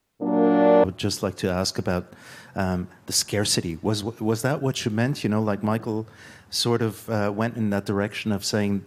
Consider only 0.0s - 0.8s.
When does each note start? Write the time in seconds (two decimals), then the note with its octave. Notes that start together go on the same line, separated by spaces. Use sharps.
0.22 A#2 F#3 A#3 D4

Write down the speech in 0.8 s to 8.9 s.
would just like to ask about um, the scarcity. Was was that what you meant? You know, like Michael sort of uh, went in that direction of saying